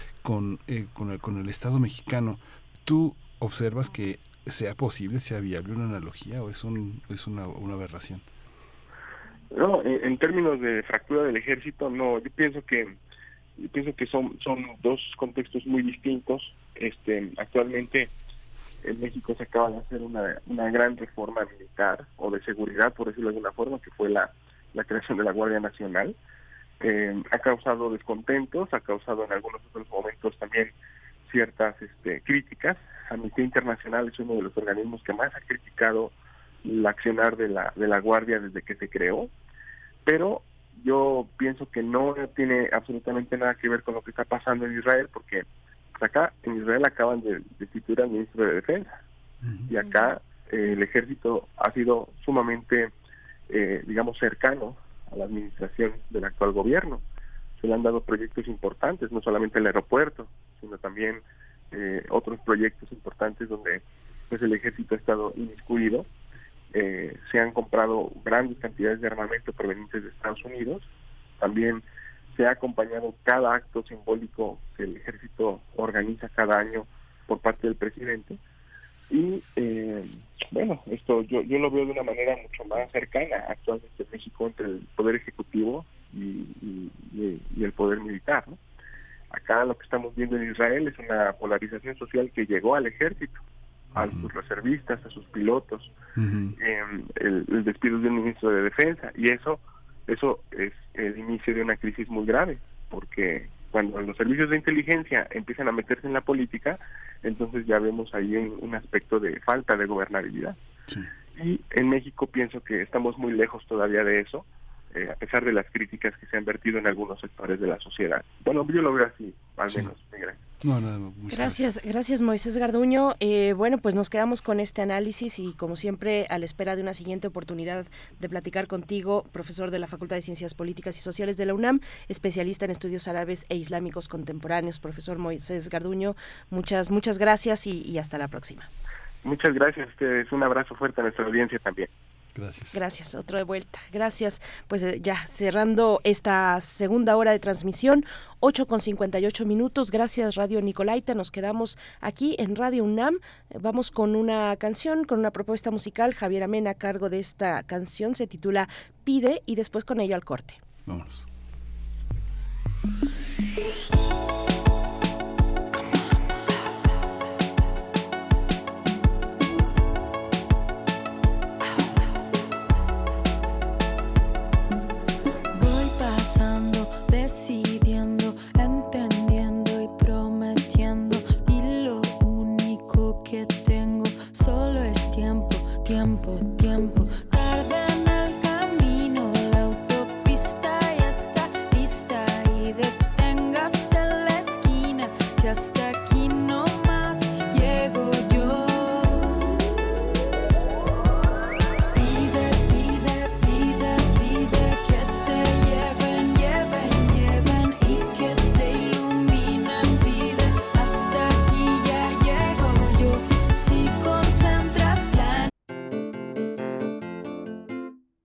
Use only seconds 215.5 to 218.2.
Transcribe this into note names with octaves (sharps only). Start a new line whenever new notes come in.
C3 F3
A3 D4
C3 F3
A3 D4
C3 F3
A3 D4
F2 F3
A3 D4
A3
C4 F4